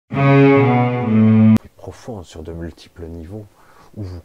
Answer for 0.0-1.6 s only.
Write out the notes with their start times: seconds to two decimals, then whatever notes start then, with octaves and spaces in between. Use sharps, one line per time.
0.13 C#3
0.59 B2
1.05 A2